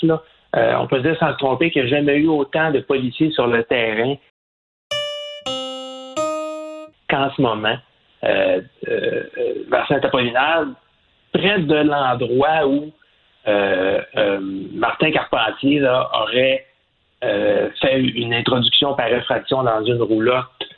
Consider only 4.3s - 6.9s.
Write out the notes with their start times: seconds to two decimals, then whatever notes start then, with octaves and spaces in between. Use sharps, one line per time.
4.91 D5
5.46 C4
6.17 D#4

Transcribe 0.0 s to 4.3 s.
Là. Euh, on peut dire sans se tromper qu'il n'y a jamais eu autant de policiers sur le terrain